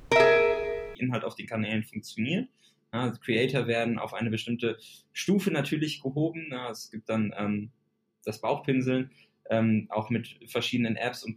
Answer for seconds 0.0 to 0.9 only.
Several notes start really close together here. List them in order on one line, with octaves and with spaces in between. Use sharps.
A#4 E5 G#4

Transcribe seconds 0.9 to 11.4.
Inhalt auf den Kanälen funktioniert. Ja, Creator werden auf eine bestimmte Stufe natürlich gehoben. Ja, es gibt dann ähm, das Bauchpinseln, ähm, auch mit verschiedenen Apps und